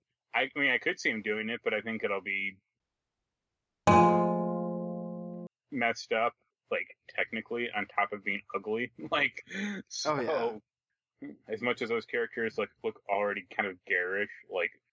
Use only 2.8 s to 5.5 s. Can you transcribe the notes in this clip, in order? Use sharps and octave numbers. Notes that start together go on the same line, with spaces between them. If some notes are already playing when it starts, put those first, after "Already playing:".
F3 G#3 A3 F4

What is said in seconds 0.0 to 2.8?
I, I mean I could see him doing it, but I think it'll be